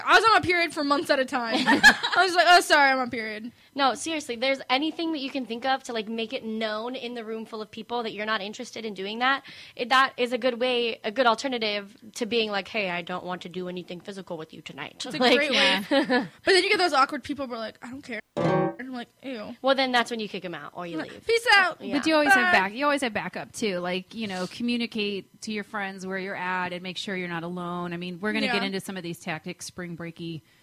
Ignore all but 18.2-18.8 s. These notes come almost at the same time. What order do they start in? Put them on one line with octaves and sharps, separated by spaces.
E2 F3 D#3 F#3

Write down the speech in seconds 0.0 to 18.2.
I was on my period for months at a time. I was like, oh, sorry, I'm on period. No, seriously, there's anything that you can think of to like make it known in the room full of people that you're not interested in doing that. It, that is a good way, a good alternative to being like, "Hey, I don't want to do anything physical with you tonight." It's a Like, great way. but then you get those awkward people who are like, I don't care.